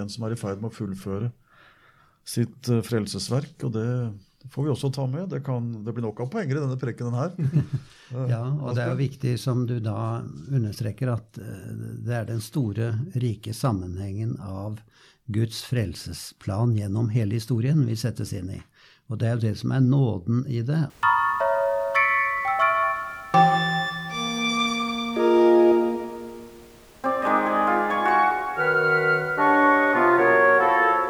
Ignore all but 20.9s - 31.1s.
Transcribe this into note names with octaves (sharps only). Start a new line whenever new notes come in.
A#5 B5 C#6 D#6 F6 A6
C#5 E5 A#5
C#6 E6 A6 B6 C#7 D7
G5 E6
E5 C#6 E6 F6 A6 D7
E3 G5 A6
A#3 D6
F4 G#4 A#4 D#5
C4 D5
D#3 G#3 D5 D#5
G#4
F4
G#5 C#6
F#4 C#6
F#2 D#3 B4 F#5 F6
G2 D4 C#5 D#5 F#5 C#6
C3 B3 F4
F#3 B3 A#4 C#5
F3 E4 F#4 A4